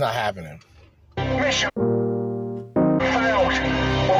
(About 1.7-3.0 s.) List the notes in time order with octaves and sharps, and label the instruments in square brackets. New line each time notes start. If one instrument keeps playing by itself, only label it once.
[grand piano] A#2 G3 A#3
D#3 F#3 C4 D#4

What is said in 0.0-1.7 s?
not happening. Mission